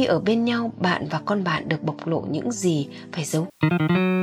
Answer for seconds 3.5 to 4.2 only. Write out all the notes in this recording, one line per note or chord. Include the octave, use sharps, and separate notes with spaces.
D#3
F3
D#3
F3
F#3